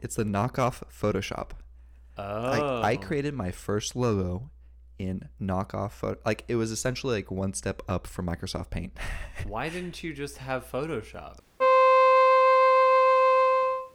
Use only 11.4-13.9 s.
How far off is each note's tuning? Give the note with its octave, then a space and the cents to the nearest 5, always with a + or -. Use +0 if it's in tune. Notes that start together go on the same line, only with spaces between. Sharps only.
C5 -5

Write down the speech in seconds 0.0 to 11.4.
it's the knockoff Photoshop. oh. I, I created my first logo in knockoff photo. Like it was essentially like one step up from Microsoft Paint. Why didn't you just have Photoshop?